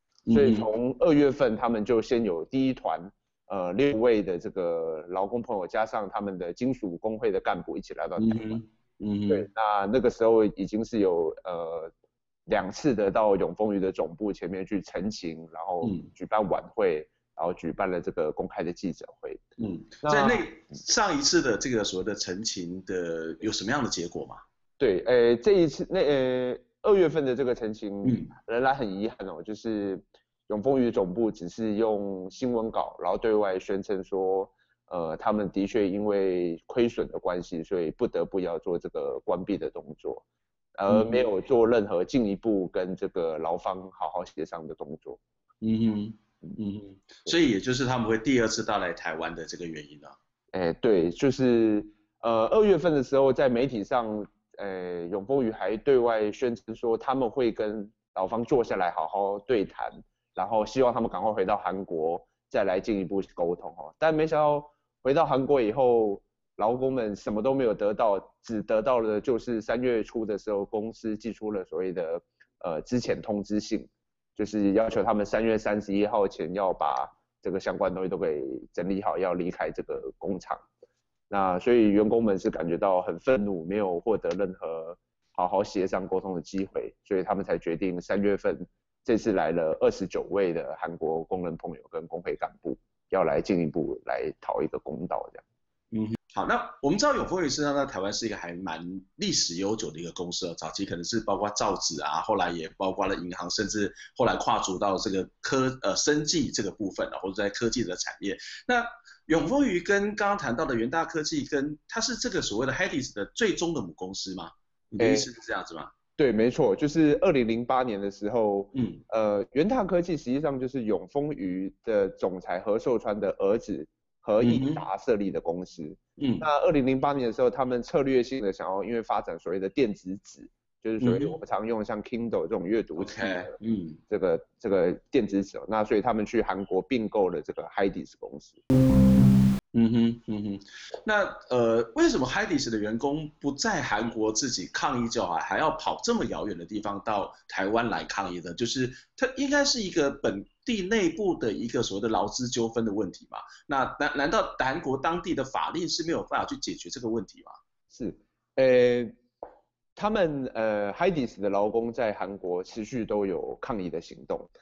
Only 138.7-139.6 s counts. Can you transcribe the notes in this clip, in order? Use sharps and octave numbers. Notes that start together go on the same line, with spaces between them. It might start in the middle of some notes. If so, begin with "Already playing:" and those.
Already playing: C3 C4
C2
C2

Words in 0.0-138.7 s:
所以从二月份，他们就先有第一团，呃，六位的这个劳工朋友加上他们的金属工会的干部一起来到台湾。嗯，对，那那个时候已经是有呃。两次的到永丰鱼的总部前面去陈情，然后举办晚会，嗯、然后举办了这个公开的记者会。嗯，在那上一次的这个所谓的陈情的有什么样的结果吗？对，呃，这一次那呃二月份的这个澄清，嗯，仍然很遗憾哦，就是永丰余总部只是用新闻稿，然后对外宣称说，呃，他们的确因为亏损的关系，所以不得不要做这个关闭的动作。而没有做任何进一步跟这个劳方好好协商的动作。嗯哼，嗯哼，所以也就是他们会第二次到来台湾的这个原因呢、啊？哎、欸，对，就是呃二月份的时候，在媒体上，呃永丰余还对外宣称说他们会跟劳方坐下来好好对谈，然后希望他们赶快回到韩国再来进一步沟通哦。但没想到回到韩国以后。劳工们什么都没有得到，只得到了就是三月初的时候，公司寄出了所谓的呃之前通知信，就是要求他们三月三十一号前要把这个相关东西都给整理好，要离开这个工厂。那所以员工们是感觉到很愤怒，没有获得任何好好协商沟通的机会，所以他们才决定三月份这次来了二十九位的韩国工人朋友跟工会干部，要来进一步来讨一个公道这样。嗯，好，那我们知道永丰余实际上在台湾是一个还蛮历史悠久的一个公司哦，早期可能是包括造纸啊，后来也包括了银行，甚至后来跨足到这个科呃生技这个部分啊，或者在科技的产业。那 永丰余跟刚刚谈到的元大科技，跟它是这个所谓的 Hydisk 的最终的母公司吗？你的意思是这样子吗？欸、对，没错，就是二零零八年的时候，嗯，呃，元大科技实际上就是永丰余的总裁何寿川的儿子。何以达设立的公司，嗯，那二零零八年的时候，他们策略性的想要因为发展所谓的电子纸，就是所谓我们常用像 Kindle 这种阅读器，嗯，这个这个电子纸，那所以他们去韩国并购了这个 Hydisk 公司。